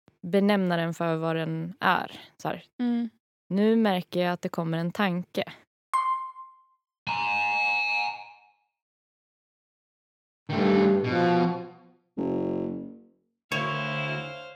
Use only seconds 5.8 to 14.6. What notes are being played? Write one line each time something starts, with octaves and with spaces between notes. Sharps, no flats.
C6
G#5 A#5
G2 D#3 A3
B2 F3
F#1
D2 E4 C5 C#5 F5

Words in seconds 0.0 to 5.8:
benämna den för vad den är. Så här, Mm. nu märker jag att det kommer en tanke